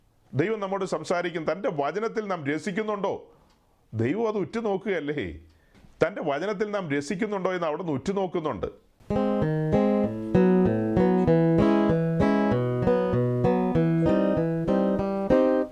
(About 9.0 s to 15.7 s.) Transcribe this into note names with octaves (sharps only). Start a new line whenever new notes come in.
G#3
C4
D#3
G#3 C4
A2
F#3 B3
A2
F#3 B3
E3
G#3 C#4 E4
E3
G#3 C#4 E4
B2
F#3 B3
B2
F#3 B3
E3
G3 C4 D#4
E3
G3 C4 D#4
G3
C4 D#4 G4 C5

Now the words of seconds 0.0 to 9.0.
ദൈവം നമ്മോട് സംസാരിക്കും. തന്റെ വചനത്തിൽ നാം രസിക്കുന്നുണ്ടോ? ദൈവം അത് ഉറ്റുനോക്കുകയല്ലേ? തന്റെ വചനത്തിൽ നാം രസിക്കുന്നുണ്ടോ എന്ന് അവിടെ നിന്ന് ഉറ്റുനോക്കുന്നുണ്ട്.